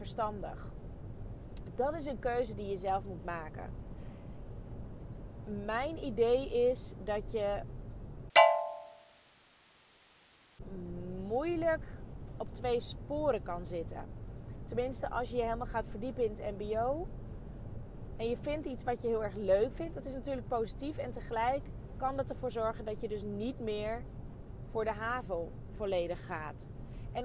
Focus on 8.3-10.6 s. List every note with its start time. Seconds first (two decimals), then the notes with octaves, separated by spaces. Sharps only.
8.36 D5 E5 F5 G#5 A5 C6